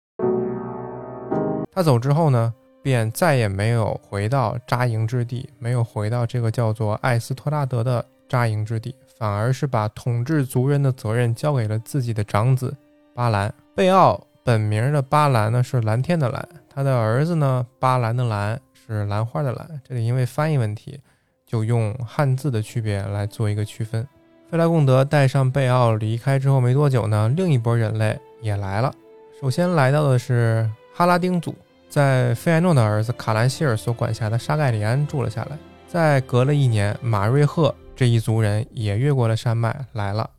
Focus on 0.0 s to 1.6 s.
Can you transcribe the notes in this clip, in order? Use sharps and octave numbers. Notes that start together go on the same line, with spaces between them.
C2 B2 F#3 A3
E2 C3 D#3 G#3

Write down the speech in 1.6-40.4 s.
他走之后呢，便再也没有回到扎营之地，没有回到这个叫做艾斯托拉德的扎营之地，反而是把统治族人的责任交给了自己的长子巴兰。贝奥本名的巴兰呢是蓝天的蓝，他的儿子呢巴兰的兰是兰花的兰。这里因为翻译问题，就用汉字的区别来做一个区分。费莱贡德带上贝奥离开之后没多久呢，另一波人类也来了。首先来到的是哈拉丁族，在费埃诺的儿子卡兰希尔所管辖的沙盖里安住了下来。再隔了一年，马瑞赫这一族人也越过了山脉来了。